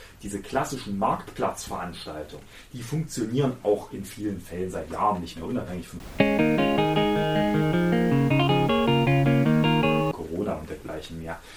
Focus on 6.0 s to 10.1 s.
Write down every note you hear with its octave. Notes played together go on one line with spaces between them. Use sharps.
G#3 C#4
D#3 A#3 D#4
G#3 C#4 F4
D#3 D#4 G#4
G#3 D#4 G#4
D#3
G#3
D#3
F3
A#3
C#3
C#3 D#4
F4
F3 D#4 G#4
A#3 G#4 C#5
C#3 F4 A#4
C#3 C#4 F4
A#3 C#4 F4
D#3 A#3 D#4
A#3 F4 A#4
D#3 G#4 C#5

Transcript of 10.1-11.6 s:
Corona und dergleichen mehr.